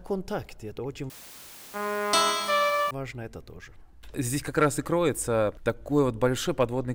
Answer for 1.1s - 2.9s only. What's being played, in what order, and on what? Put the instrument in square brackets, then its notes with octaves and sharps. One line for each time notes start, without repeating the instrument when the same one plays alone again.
[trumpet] G#3
[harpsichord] E4
[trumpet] D5